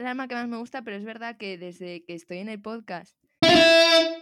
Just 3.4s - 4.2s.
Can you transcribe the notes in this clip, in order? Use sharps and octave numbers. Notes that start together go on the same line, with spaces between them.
E4
F4
E4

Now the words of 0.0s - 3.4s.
el arma que más me gusta, pero es verdad que desde que estoy en el podcast